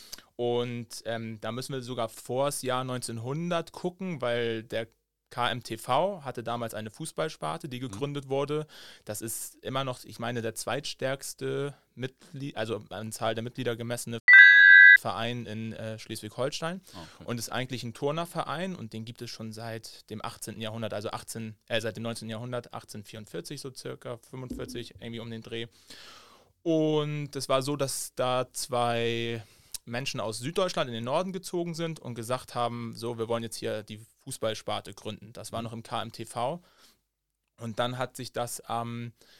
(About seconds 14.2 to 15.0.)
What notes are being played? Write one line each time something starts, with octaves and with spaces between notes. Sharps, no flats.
B6
G6
G#6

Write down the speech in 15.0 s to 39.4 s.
Verein in äh, Schleswig-Holstein ah, okay. und ist eigentlich ein Turnerverein und den gibt es schon seit dem 18. Jahrhundert, also 18, äh, seit dem 19. Jahrhundert, 1844 so circa, 45 irgendwie um den Dreh. Und es war so, dass da zwei Menschen aus Süddeutschland in den Norden gezogen sind und gesagt haben, so, wir wollen jetzt hier die Fußballsparte gründen. Das war noch im KMTV. Und dann hat sich das am